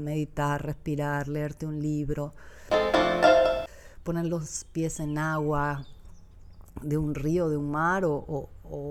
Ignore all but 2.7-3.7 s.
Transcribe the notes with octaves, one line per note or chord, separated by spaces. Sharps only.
G#3 C4 A4
F3 A3 C4 D4
C5 E5 F5 A5
E5